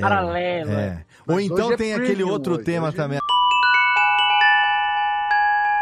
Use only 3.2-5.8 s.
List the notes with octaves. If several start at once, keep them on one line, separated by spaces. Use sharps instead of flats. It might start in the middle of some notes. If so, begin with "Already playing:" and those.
Already playing: D6
B5 F#7
E7
F#6
C#7
G#5 E7
F#7
G#5
A6
G#5
G#5
G#5 G#6
G#5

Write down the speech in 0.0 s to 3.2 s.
Paralelo. É. Ou então é tem aquele outro hoje, tema hoje também, é...